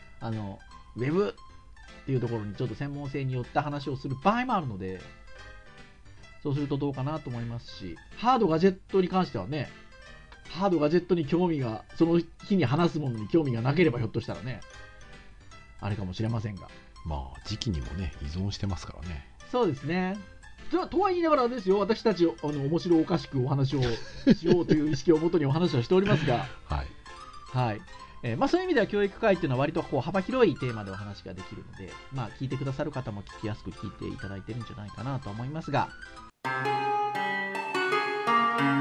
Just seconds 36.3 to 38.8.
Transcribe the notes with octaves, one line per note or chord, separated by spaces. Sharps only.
C3
G#4
G3
A5
F#4
G#4
A#3
C#3